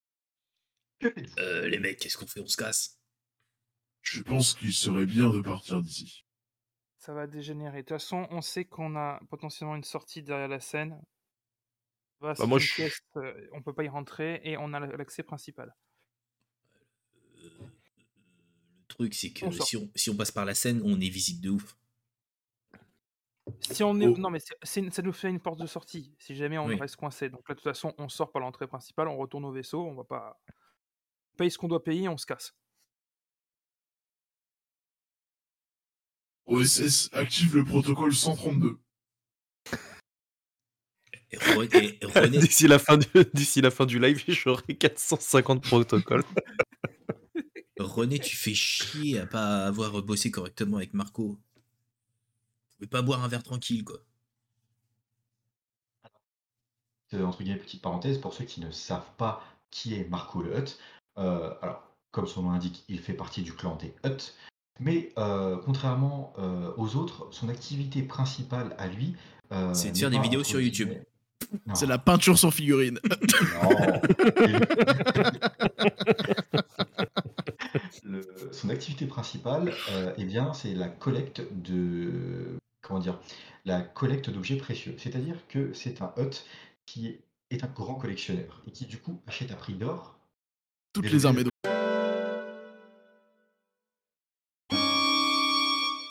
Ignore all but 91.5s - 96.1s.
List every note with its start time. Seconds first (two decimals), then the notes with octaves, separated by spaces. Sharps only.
91.64 G3 A3 B4
94.72 C#4 D#4 C#6 D6